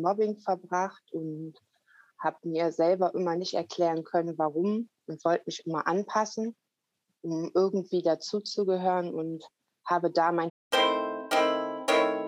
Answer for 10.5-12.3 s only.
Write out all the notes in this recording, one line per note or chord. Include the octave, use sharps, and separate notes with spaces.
D#3 A3 C4 E4 C5
D#3 A3 C4 E4
D#3 A3 C4 E4 C#5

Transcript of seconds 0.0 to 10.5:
Mobbing verbracht und habe mir selber immer nicht erklären können, warum und wollte mich immer anpassen, um irgendwie dazuzugehören und habe da mein